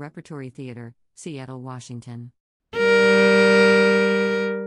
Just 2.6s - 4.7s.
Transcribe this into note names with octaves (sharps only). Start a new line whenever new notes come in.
G3 A#4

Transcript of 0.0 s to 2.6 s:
Repertory Theater, Seattle, Washington.